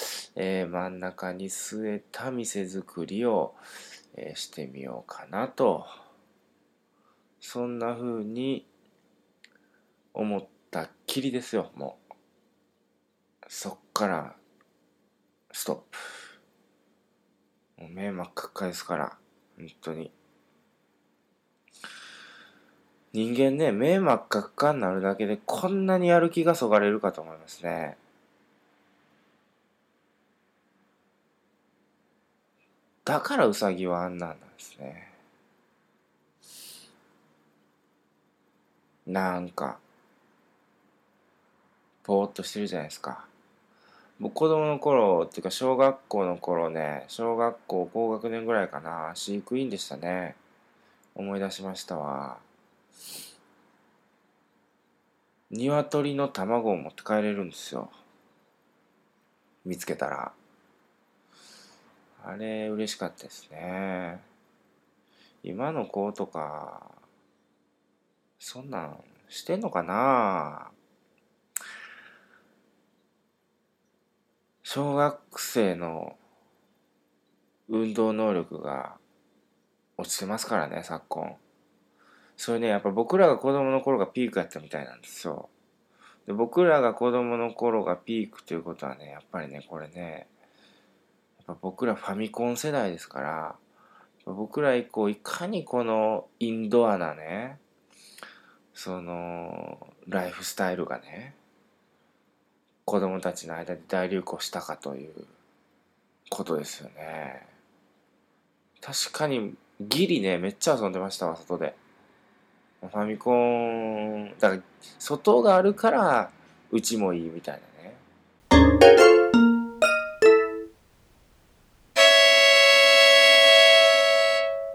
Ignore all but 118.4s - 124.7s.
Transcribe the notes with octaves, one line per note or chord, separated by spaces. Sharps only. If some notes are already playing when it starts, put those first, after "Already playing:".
D#2 G#2 C#4 D4 C5 A#5
F#4 G#4 A#4 C#5 F5 G5
F4 A4 C5 F5 C#6 F6
A#3
D#5 F6 D#7
E4 A4
C#5 E5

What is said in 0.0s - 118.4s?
えー、真ん中に据えた店作りを、えー、してみようかなと。そんな風に思ったっきりですよ、もう。そっから、ストップ。もう目真っ赤っかですから。本当に。人間ね、目真っ赤っかになるだけでこんなにやる気がそがれるかと思いますね。だからウサギはあんなんなんですね。なんか、ぽーっとしてるじゃないですか。僕子供の頃っていうか小学校の頃ね小学校高学年ぐらいかな飼育員でしたね。思い出しましたわ。鶏の卵を持って帰れるんですよ。見つけたら。あれ嬉しかったですね。今の子とかそんなんしてんのかな。小学生の運動能力が落ちてますからね、昨今。それね、やっぱ僕らが子供の頃がピークやったみたいなんですよ。で僕らが子供の頃がピークということはね、やっぱりね、これね、やっぱ僕らファミコン世代ですから、僕ら以降いかにこのインドアなね、その、ライフスタイルがね、子供たちの間で大流行したかということですよね。確かにギリね、めっちゃ遊んでましたわ、外で。ファミコン、だから、外があるから、うちもいいみたいなね。